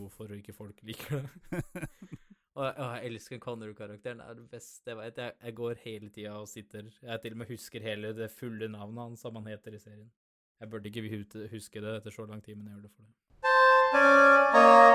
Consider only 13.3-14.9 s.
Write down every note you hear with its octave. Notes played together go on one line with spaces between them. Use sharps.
C5 A5
C#4 D5 G#5
A#3 C#5 D#5 A#5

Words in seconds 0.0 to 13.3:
hvorfor ikke folk liker det. og jeg, å, jeg elsker Connery-karakteren, det er det beste jeg vet. Jeg, jeg går hele tida og sitter Jeg til og med husker hele det fulle navnet hans, som han heter i serien. Jeg burde ikke huske det etter så lang tid, men jeg gjør det for det.